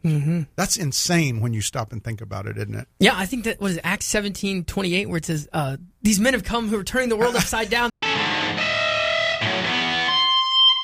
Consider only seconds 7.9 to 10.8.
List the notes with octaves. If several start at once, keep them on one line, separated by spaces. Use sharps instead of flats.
C#4 A4
G#2 D3
D#5 E5
A2 F#3
E3 B3
C6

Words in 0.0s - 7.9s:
Mm-hmm. That's insane when you stop and think about it, isn't it? Yeah, I think that was Acts seventeen twenty eight, where it says, uh, "These men have come who are turning the world upside down.